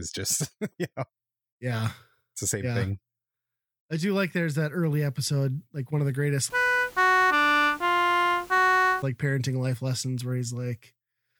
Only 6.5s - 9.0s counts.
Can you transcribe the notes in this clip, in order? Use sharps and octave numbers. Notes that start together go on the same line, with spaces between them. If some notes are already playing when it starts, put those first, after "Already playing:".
B4
F#4
D4
F4
F#4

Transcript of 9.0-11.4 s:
like parenting life lessons where he's like